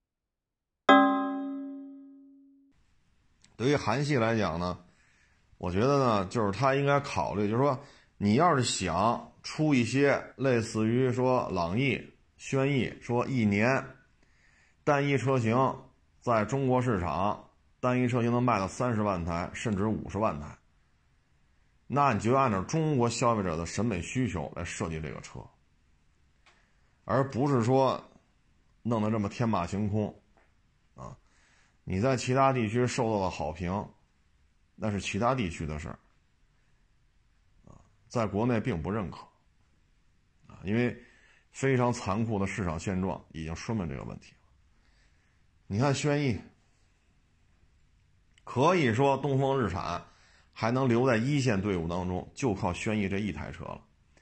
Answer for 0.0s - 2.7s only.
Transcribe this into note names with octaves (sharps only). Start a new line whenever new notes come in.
C#4 F#4 D5 D#6 E6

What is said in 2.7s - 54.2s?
对于韩系来讲呢，我觉得呢，就是他应该考虑，就是说你要是想。出一些类似于说朗逸、轩逸，说一年单一车型在中国市场单一车型能卖到三十万台，甚至五十万台，那你就按照中国消费者的审美需求来设计这个车，而不是说弄得这么天马行空啊！你在其他地区受到了好评，那是其他地区的事儿，在国内并不认可。啊因为非常残酷的市场现状已经说明这个问题了。你看轩逸，可以说东风日产还能留在一线队伍当中，就靠轩逸这一台车了。